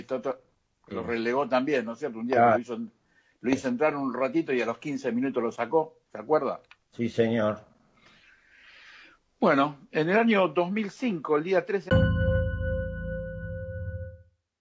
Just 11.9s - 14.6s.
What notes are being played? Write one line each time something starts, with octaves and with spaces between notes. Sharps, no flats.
A1 E2 G2 C5 F#6